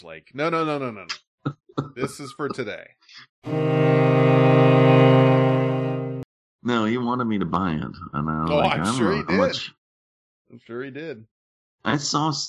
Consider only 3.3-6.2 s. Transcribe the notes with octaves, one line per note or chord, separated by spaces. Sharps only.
C3 D#3